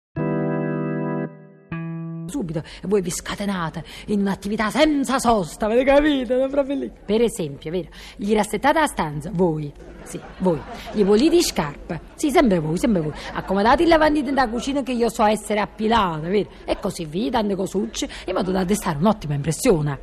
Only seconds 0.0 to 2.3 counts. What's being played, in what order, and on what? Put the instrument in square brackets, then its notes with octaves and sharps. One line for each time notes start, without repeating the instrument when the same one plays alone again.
[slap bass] D#3 [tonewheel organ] G3 B3 E4
[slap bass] E3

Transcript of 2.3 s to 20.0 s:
subito. E voi vi scatenate in un'attività senza sosta, avete capito? Proprio lì. Per esempio, vero? Gli rassettate la stanza, voi. Sì, voi. Gli volete scarpe. Sì, sempre voi, sempre voi. Accomodate il lavandino da cucina che io so essere appilata, vero? E così via, tante cosucce, in modo da destare un'ottima impressione.